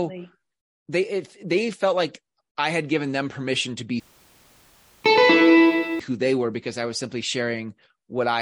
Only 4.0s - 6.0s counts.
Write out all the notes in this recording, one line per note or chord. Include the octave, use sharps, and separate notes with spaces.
A4
B4
E4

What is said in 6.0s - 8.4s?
who they were because I was simply sharing what I